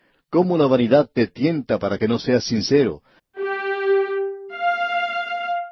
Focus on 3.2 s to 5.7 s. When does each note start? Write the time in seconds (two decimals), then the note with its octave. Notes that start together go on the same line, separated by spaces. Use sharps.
3.39 G4
4.54 F5